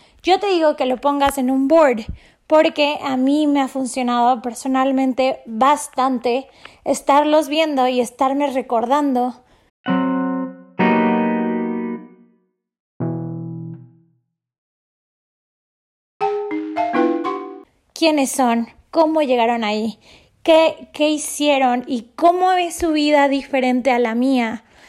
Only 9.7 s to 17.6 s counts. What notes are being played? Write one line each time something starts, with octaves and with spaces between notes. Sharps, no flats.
F#3 C4 F#5
F#3 A#3 B3 D#4 F#4 G4
B2 E3
G#4 G5 A5
D#4
E5 F5 A5
B3 D4 E4 F4 B4 G5
G4 F#5 C6 C#6